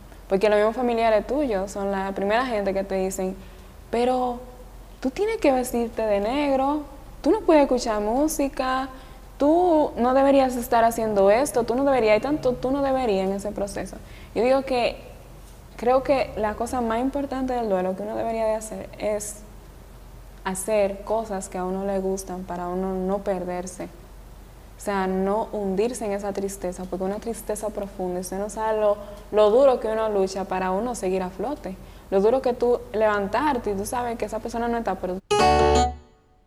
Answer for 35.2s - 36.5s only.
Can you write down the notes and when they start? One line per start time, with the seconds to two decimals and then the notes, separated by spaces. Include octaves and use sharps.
35.31 G#4
35.39 D2 F#4
35.59 D2
35.75 B3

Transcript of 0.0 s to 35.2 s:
Porque los mismos familiares tuyos son la primera gente que te dicen, pero tú tienes que vestirte de negro, tú no puedes escuchar música, tú no deberías estar haciendo esto, tú no deberías, y tanto tú no deberías en ese proceso. Yo digo que creo que la cosa más importante del duelo que uno debería de hacer es hacer cosas que a uno le gustan para uno no perderse. O sea, no hundirse en esa tristeza, porque una tristeza profunda, usted no sabe lo, lo duro que uno lucha para uno seguir a flote. Lo duro que tú levantarte y tú sabes que esa persona no está, pero tú